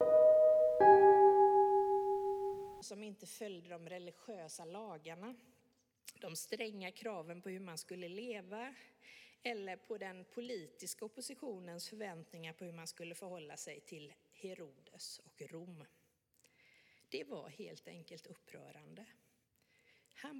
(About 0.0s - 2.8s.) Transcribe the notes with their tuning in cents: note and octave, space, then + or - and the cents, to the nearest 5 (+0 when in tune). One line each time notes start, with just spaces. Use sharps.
B4 +0 D#5 +0
G4 +0 G#5 +0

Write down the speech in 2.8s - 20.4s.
som inte följde de religiösa lagarna. De stränga kraven på hur man skulle leva, eller på den politiska oppositionens förväntningar på hur man skulle förhålla sig till Herodes och Rom. Det var helt enkelt upprörande. Han